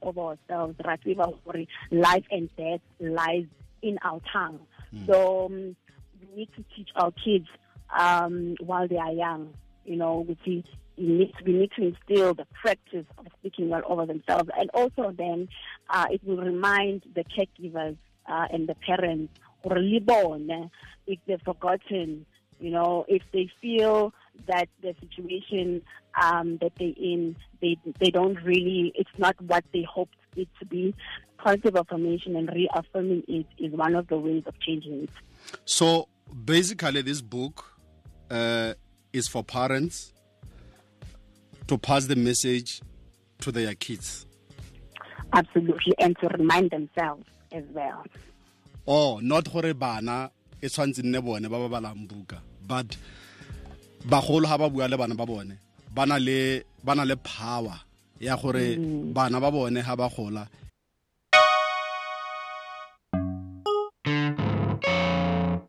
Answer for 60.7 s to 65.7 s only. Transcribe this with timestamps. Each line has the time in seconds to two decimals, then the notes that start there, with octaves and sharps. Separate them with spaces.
61.33 D#5 F#5 C#6 D#6
63.13 F#2
63.66 G#4
64.06 D3
64.38 D2 G#2
64.84 F2 C#5